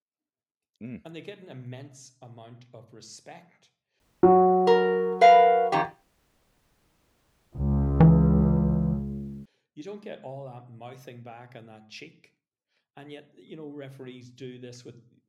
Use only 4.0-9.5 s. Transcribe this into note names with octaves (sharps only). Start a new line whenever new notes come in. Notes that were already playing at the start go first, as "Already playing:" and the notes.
F#3
A#4
A#4 B4 F5
F2 D#3 G4
C#2
E3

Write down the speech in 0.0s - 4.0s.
Mm. and they get an immense amount of respect.